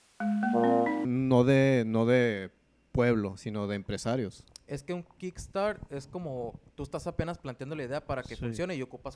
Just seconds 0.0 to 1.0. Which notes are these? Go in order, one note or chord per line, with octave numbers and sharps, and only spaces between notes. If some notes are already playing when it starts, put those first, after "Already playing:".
G#3
A#3
A#2
C4
D#4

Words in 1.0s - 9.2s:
no de, no de pueblo, sino de empresarios. Es que un Kickstart es como tú estás apenas planteando la idea para que Sí. funcione y ocupas